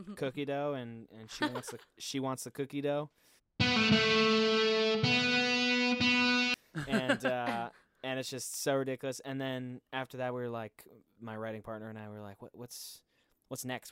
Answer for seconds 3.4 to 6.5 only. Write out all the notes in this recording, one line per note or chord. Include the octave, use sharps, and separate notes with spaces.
B3
A3
A3
B3
B3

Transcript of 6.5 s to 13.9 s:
and uh, and it's just so ridiculous. And then after that, we were like, my writing partner and I were like, what what's what's next?